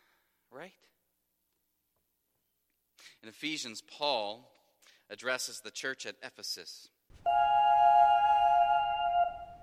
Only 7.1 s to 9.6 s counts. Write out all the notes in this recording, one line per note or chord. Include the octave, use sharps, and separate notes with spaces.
F5 G#5